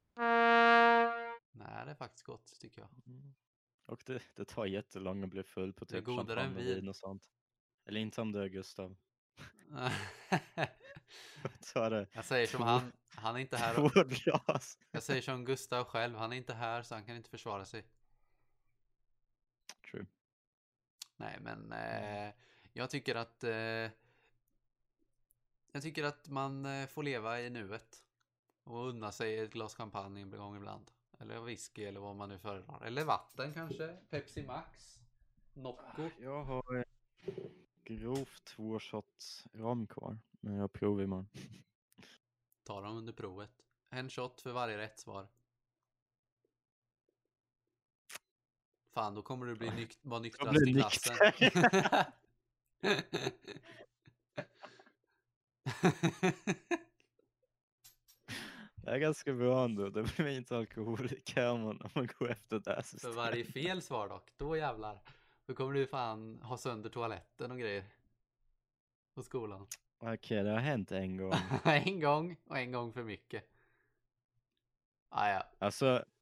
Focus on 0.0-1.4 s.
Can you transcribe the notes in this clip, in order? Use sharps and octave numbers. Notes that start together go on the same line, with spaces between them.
A#3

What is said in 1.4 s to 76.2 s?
Nej, det är faktiskt gott tycker jag. Mm. Och det, det tar jättelångt att bli full på är typ champagne och vin. och sånt. Eller inte om det är Gustav. Ta det. jag säger som han, han är inte här. Glas. Jag säger som Gustav själv, han är inte här så han kan inte försvara sig. True. Nej, men eh, jag tycker att eh, jag tycker att man eh, får leva i nuet och unna sig ett glas champagne en gång ibland. Eller whisky eller vad man nu föredrar. Eller vatten kanske. Pepsi Max. Nocco. Jag har eh, grovt två shots rom kvar. Men jag provar imorgon. Ta dem under provet. En shot för varje rätt svar. Fan, då kommer du bli nyk- vara nyktrast i klassen. Det är ganska bra ändå. Det blir inte alkoholiker om man, om man går efter det här För systemet. varje fel svar dock, då jävlar. Då kommer du fan ha sönder toaletten och grejer. På skolan. Okej, det har hänt en gång. en gång och en gång för mycket. Ah, ja. Alltså,